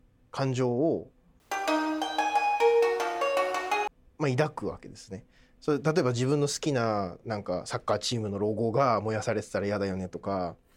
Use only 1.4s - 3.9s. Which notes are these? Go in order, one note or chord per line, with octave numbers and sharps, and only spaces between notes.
G4
D#4
G5
G#5
G#5
A#4
F#4
F3
C#5
F#4
F#4
G#4